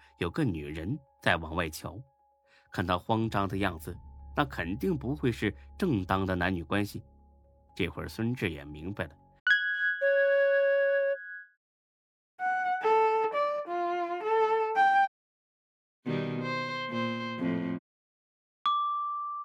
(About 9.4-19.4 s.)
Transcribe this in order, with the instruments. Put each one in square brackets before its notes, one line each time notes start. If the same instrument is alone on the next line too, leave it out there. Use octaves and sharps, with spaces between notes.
[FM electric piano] F#6 G#6
[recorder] C#5
[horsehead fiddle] F#5
A4
D5
F4
A4
G5
[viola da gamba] B2 D#3 G3
C5
A#2 C5
F2 A2
[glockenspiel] D6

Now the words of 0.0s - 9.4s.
有个女人在往外瞧。看她慌张的样子，那肯定不会是正当的男女关系。这会儿孙志也明白了，